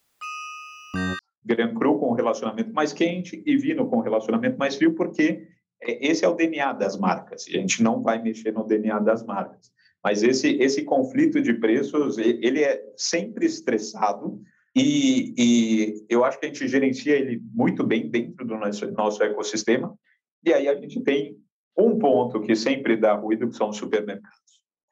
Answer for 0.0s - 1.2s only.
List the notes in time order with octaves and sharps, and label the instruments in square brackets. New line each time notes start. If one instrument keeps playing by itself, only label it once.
[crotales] D#6 D#7 E7
[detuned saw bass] F#2 [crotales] D6 G6 A#6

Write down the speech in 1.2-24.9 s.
Gran Cru com um relacionamento mais quente e Vino com um relacionamento mais frio, porque é, esse é o DNA das marcas. E a gente não vai mexer no DNA das marcas. Mas esse, esse conflito de preços, ele é sempre estressado e, e eu acho que a gente gerencia ele muito bem dentro do nosso, nosso ecossistema. E aí a gente tem um ponto que sempre dá ruído, que são os supermercados.